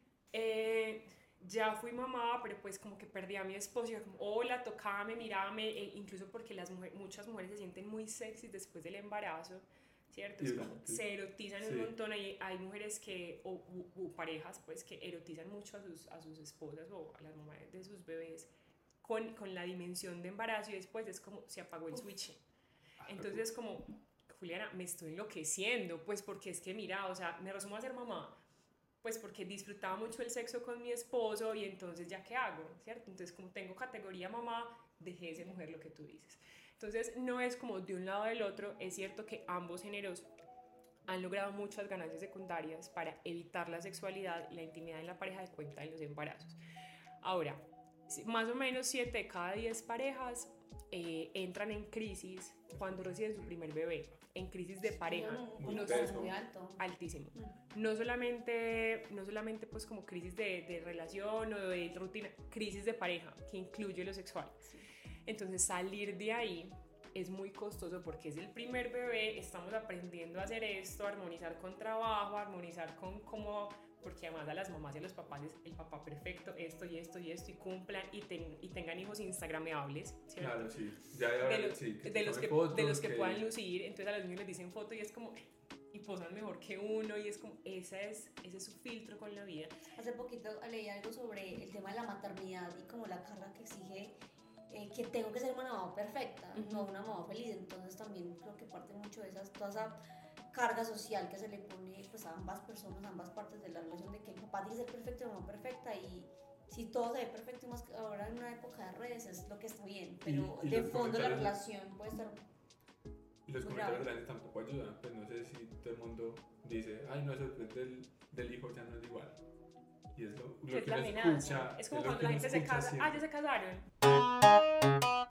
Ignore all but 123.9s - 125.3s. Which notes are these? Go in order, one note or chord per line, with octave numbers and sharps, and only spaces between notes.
C#3 B3
G#3 D#4
C#3
B3